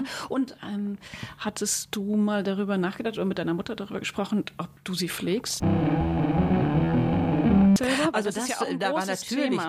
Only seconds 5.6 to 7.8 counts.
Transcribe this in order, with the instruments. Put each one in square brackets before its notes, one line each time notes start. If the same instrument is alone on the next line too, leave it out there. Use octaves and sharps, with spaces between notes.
[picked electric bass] G2 E3
D3
E2
D3
E2 F#3
F#3
B2
D3
E2 E3
B2
F#2
D3
A#3
E2 G3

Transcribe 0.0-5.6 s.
einfach, und ähm, hattest du mal darüber nachgedacht oder mit deiner Mutter darüber gesprochen, ob du sie pflegst